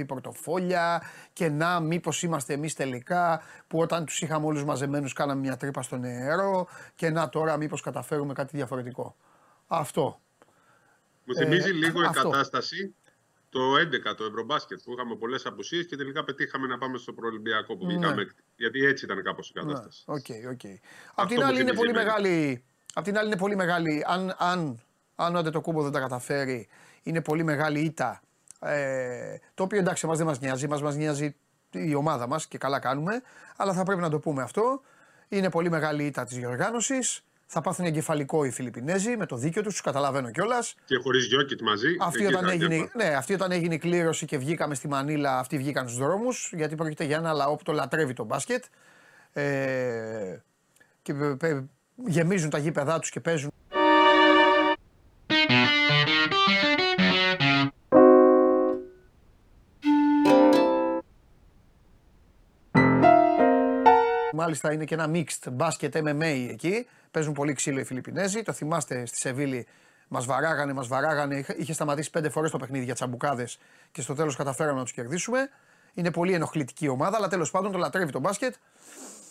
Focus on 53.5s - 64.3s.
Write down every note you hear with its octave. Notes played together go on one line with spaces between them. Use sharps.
D#4 F#4 D5 A#5
D#4
B2
D4
D3
D#3
G4
G3
D4
F#4
F#2
F#3
C#3
C4 D#4 F#4
D4
G3 A#3 C4
E4 A5
F1 C3 B6
D#4 F4 E5 F5
C4 A#4 D#5 F5
A#4 F#5 A5